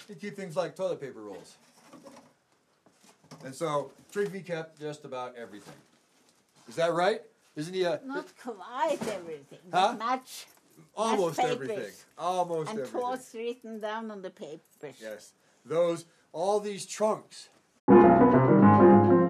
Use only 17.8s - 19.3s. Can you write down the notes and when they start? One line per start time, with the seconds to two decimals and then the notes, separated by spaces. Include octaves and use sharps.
17.88 B2 G#3 B3 F4
18.03 B1
18.18 B2 B3
18.33 C3
18.48 D#3 G3
18.62 G#2
18.78 G3 C4 F4 G#4
18.93 G#2
19.08 F3 C4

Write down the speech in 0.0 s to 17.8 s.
He'd keep things like toilet paper rolls. And so Trigby kept just about everything. Is that right? Isn't he a Not quite everything, Huh? much. almost much everything? Almost and everything. thoughts written down on the papers. Yes. Those all these trunks